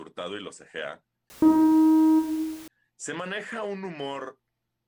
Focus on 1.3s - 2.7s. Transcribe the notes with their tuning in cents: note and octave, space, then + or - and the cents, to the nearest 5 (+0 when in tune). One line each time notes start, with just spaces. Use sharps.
D#4 +25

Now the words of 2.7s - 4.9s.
se maneja un humor